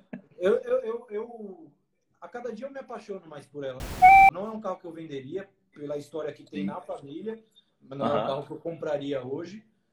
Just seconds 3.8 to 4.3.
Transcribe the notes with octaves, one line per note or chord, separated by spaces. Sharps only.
F#5
G5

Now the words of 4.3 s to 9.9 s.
Não é um carro que eu venderia, pela história que tem Sim. na família. Não uhum. é um carro que eu compraria hoje.